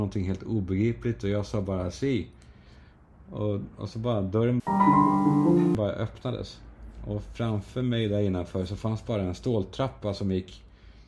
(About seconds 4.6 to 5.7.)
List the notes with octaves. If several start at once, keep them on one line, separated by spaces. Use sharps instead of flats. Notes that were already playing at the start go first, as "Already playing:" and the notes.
G3 A#5
B5
D3
C6
G3
D3
F3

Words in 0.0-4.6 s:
någonting helt obegripligt och jag sa bara si. Och, och så bara dörren